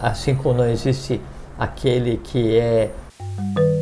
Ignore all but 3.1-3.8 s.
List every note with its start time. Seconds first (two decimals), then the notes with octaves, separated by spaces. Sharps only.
3.20 G2
3.38 G3
3.56 D#3 B4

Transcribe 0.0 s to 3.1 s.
assim como não existe aquele que é,